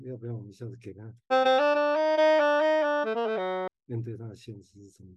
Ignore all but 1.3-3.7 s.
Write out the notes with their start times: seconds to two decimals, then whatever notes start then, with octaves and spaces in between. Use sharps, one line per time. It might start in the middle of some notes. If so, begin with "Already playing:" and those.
1.31 C4
1.45 C4
1.59 D4
1.75 D4
1.96 D#4
2.17 D#4
2.40 D4
2.61 D#4
2.83 D4
3.05 A3
3.15 A#3
3.27 A3
3.37 F#3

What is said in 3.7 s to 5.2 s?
面对他的现实是什么？